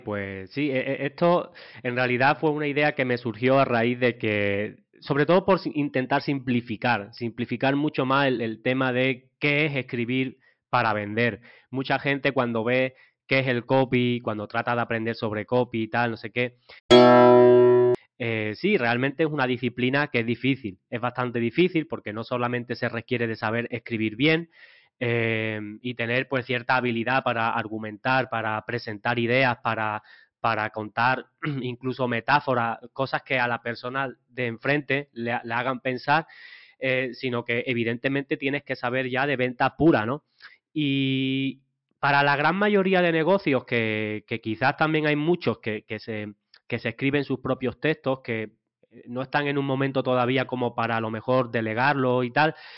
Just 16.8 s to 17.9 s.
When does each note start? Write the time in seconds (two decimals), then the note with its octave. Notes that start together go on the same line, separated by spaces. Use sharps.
16.91 B2 E4 C#6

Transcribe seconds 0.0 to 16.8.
Pues sí, e, e, esto en realidad fue una idea que me surgió a raíz de que, sobre todo por intentar simplificar, simplificar mucho más el, el tema de qué es escribir para vender. Mucha gente cuando ve qué es el copy, cuando trata de aprender sobre copy y tal, no sé qué,